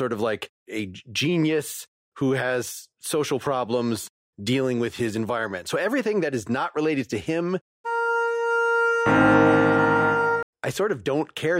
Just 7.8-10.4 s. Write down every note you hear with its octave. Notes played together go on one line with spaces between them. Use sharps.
A#4 A#5
A1 D#3 C4